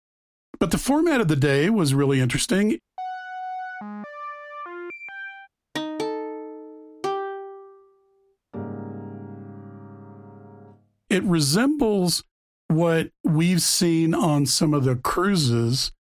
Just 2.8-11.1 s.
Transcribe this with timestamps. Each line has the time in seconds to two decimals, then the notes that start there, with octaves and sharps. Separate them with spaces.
2.98 F#5
3.42 F#5
3.81 G#3
4.04 D5
4.66 F4
4.90 D7
5.09 G5
5.75 D#4
6.00 A4
7.04 G4
8.54 G#2 C#3 G3 A#3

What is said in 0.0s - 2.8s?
But the format of the day was really interesting.